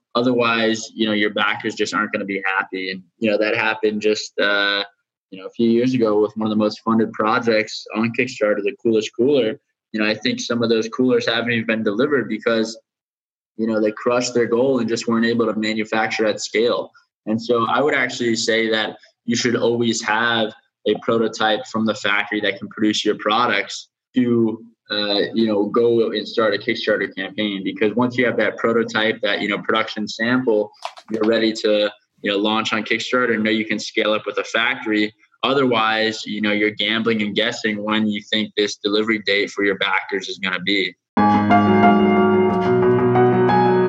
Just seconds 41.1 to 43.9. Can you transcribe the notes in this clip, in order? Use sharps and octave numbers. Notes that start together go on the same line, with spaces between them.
G#2 G#5
G#2
G#2 F5
F#3
G#2 F5
F#3
F#3
F#3
F#3
B2
B2
B2
B2 F#5
F#3
F#3 G#5
F#3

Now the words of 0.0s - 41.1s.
Otherwise, you know, your backers just aren't going to be happy. And, you know, that happened just, uh, you know, a few years ago with one of the most funded projects on Kickstarter, the Coolest Cooler. You know, I think some of those coolers haven't even been delivered because, you know, they crushed their goal and just weren't able to manufacture at scale. And so I would actually say that you should always have a prototype from the factory that can produce your products to uh, you know, go and start a Kickstarter campaign because once you have that prototype, that you know, production sample, you're ready to you know launch on Kickstarter and know you can scale up with a factory. Otherwise, you know, you're gambling and guessing when you think this delivery date for your backers is going to be.